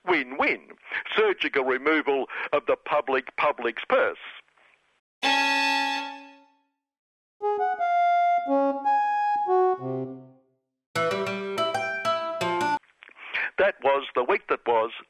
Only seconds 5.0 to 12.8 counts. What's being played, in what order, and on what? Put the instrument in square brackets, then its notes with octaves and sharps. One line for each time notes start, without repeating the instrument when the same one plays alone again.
[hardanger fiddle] C#4 A5
[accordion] G#4
F#5
F5
C#4
G#5
F#4
C3
[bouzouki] E3
G3
G3
E4
G5
E4
F3
D4